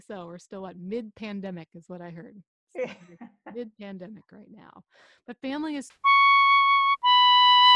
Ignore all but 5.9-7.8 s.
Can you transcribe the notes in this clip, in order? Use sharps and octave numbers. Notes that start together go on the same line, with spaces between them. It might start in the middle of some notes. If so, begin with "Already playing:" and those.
C#6
B5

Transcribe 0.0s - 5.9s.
so. We're still at mid pandemic, is what I heard. mid pandemic right now. But family is